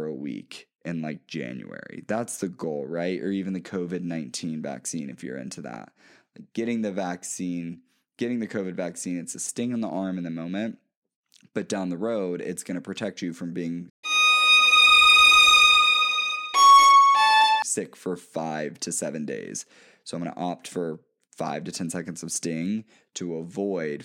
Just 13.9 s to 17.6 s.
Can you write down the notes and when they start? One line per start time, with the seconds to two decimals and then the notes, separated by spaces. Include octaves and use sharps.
14.08 D#6
16.55 C#6
17.16 A5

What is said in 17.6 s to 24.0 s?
sick for five to seven days. So I'm going to opt for five to 10 seconds of sting to avoid